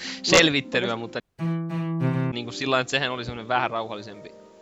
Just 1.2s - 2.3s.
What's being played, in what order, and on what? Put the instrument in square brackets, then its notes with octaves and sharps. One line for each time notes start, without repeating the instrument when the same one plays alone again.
[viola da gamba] E3
E3
C3